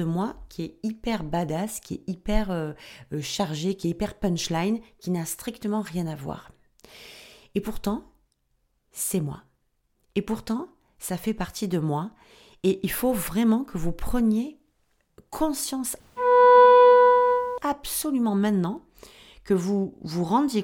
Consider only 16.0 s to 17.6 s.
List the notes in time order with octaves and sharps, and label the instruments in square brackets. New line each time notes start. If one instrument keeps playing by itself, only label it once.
[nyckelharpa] B4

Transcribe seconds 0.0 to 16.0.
moi qui est hyper badass, qui est hyper euh, chargé, qui est hyper punchline, qui n'a strictement rien à voir. Et pourtant, c'est moi. Et pourtant, ça fait partie de moi. Et il faut vraiment que vous preniez conscience